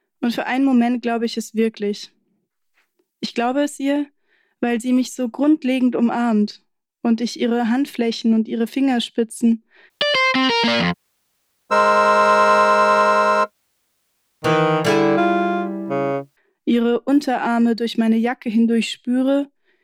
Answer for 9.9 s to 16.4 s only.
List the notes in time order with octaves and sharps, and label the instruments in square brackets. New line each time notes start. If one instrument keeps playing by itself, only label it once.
[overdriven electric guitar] D5
C5
C4
A#4
A#3 D5
F2
[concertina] G#3 A#4 C5 E6
[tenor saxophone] D#3 [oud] E3
[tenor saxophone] D3 [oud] G3 E4 G#4
[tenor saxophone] F4
C#3